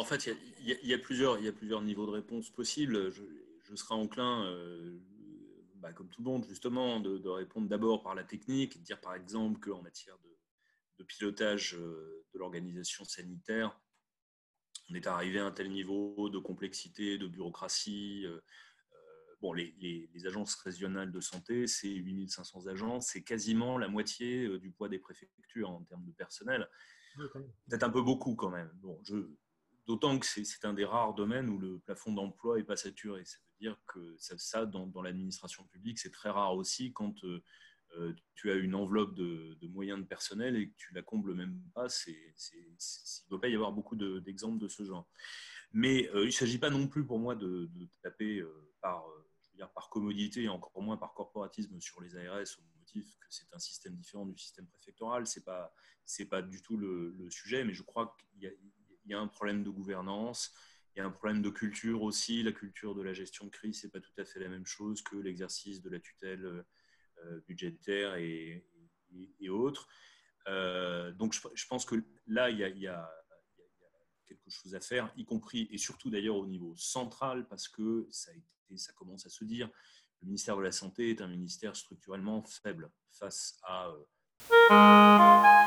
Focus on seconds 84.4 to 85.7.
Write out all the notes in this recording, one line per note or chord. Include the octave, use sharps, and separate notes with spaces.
A#4
G#3
F4
G#5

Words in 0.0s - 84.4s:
En fait, il y, a, plusieurs, y a plusieurs niveaux de réponse possibles. Je, serai enclin, euh, bah, comme tout le monde, justement, de, répondre d'abord par la technique, dire par exemple qu'en matière de, pilotage euh, de l'organisation sanitaire, on est arrivé à un tel niveau de complexité, de bureaucratie, euh, bon, les, agences régionales de santé, c'est 8500 agents, c'est quasiment la moitié euh, du poids des préfectures en termes de personnel. Peut-être un peu beaucoup quand même. Bon, D'autant que c'est un des rares domaines où le plafond d'emploi n'est pas saturé. Ça veut dire que ça, dans, l'administration publique, c'est très rare aussi quand euh, euh, tu as une enveloppe de, moyens de personnel et que tu la combles même pas. il ne doit pas y avoir beaucoup d'exemples de, ce genre. Mais il ne s'agit pas non plus pour moi de, taper par par commodité et encore moins par corporatisme sur les ARS au motif que c'est un système différent du système préfectoral. Ce n'est pas, pas du tout le, sujet, mais je crois qu'il y, a un problème de gouvernance, il y a un problème de culture aussi. La culture de la gestion de crise, ce n'est pas tout à fait la même chose que l'exercice de la tutelle euh, budgétaire et, autres. Euh, donc je, pense que là, il y a quelque chose à faire, y compris et surtout d'ailleurs au niveau central, parce que ça, ça commence à se dire, le ministère de la Santé est un ministère structurellement faible face à euh,